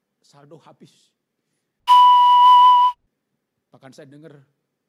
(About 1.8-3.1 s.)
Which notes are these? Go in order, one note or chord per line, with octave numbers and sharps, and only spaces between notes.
B5